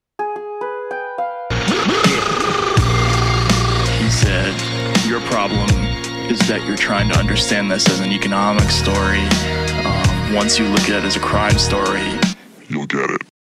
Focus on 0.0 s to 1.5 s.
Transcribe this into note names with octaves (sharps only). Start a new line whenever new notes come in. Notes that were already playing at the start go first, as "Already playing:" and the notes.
G#4
G#4
B4
G5
F5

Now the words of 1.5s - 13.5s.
He said, Your problem is that you're trying to understand this as an economic story. Um, once you look at it as a crime story, you'll get it.